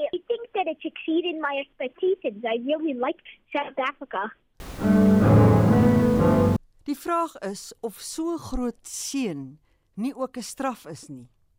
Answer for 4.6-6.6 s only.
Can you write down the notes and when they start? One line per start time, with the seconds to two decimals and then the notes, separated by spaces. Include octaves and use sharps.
4.79 G2 A3
5.21 F2 A2 D3 E3 F#3 G#3
5.67 F#1 A3 B3
6.15 G1 G2 E3 F3 A3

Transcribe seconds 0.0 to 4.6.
think that it's exceeded my expectations. I really liked South Africa.